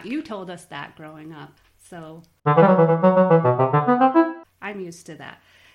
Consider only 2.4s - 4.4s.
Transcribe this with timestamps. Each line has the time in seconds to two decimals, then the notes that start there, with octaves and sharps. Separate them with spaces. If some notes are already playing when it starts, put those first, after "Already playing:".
2.46 D3
2.57 E3
2.62 G3
2.67 F#3
2.78 E3
2.88 E3
3.03 F#3
3.16 F#3
3.30 E3
3.44 B2
3.59 C3
3.73 D3
3.87 B3
4.00 C4
4.15 E4